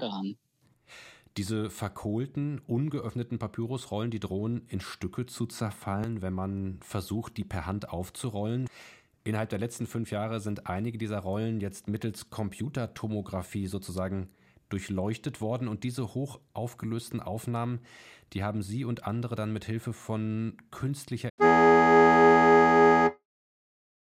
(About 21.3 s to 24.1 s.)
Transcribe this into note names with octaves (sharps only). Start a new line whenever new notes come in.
E2 G#4